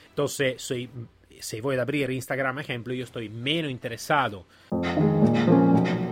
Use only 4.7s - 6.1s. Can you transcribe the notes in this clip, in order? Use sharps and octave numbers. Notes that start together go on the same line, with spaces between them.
F2
D#3 G#3
A#2
F3 A#3 C#4
B1